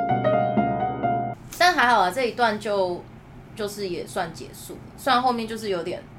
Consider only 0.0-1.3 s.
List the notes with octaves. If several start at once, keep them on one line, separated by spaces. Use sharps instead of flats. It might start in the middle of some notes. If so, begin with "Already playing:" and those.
Already playing: C#2 F5
B2 F#5
D#5
F5
C#2 F5
F#5
B2 F5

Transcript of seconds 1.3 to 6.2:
但还好啊，这一段就就是也算结束。虽然后面就是有点，